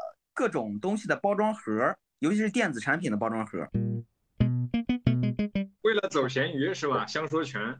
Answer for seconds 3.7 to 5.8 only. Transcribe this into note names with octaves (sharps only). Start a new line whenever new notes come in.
A#2 G3
B2 G#3
A#3
B3
B2 A3
G#3
G#3
G3